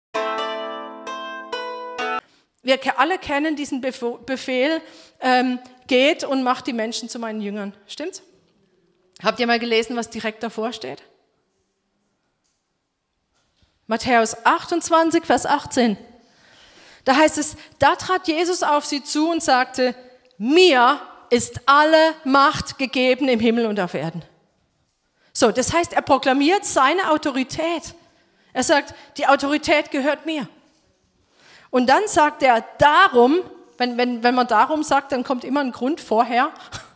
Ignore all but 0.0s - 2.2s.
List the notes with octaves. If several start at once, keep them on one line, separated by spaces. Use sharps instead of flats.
A3 C4 E4 C5
D5
C5
B4
B3 E4 A4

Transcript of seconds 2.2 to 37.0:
Wir alle kennen diesen Befehl, ähm, geht und macht die Menschen zu meinen Jüngern. Stimmt's? Habt ihr mal gelesen, was direkt davor steht? Matthäus 28, Vers 18. Da heißt es, da trat Jesus auf sie zu und sagte, mir ist alle Macht gegeben im Himmel und auf Erden. So, das heißt, er proklamiert seine Autorität. Er sagt, die Autorität gehört mir. Und dann sagt er, darum, wenn, wenn, wenn man darum sagt, dann kommt immer ein Grund vorher.